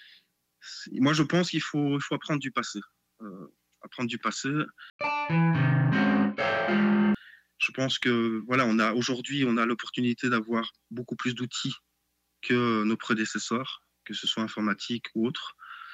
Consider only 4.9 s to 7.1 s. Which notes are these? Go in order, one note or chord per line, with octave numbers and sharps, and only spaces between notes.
D5 A5
E3
C3 D#3
G#3 C4 C#4 F#4
A4 C#5 D5 E5 F5 G5
G3 G#3 F4